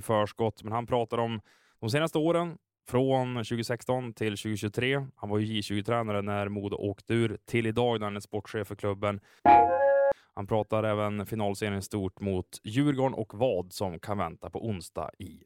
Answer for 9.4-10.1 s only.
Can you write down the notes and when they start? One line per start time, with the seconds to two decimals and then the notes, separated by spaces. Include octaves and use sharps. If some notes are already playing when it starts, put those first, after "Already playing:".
9.45 F#4 F5 G#5
9.55 A#4
9.66 C5
9.77 C#5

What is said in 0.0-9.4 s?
i förskott, men han pratar om de senaste åren, från 2016 till 2023. Han var ju J20-tränare när Modo åkte ur, till idag när han är sportchef för klubben.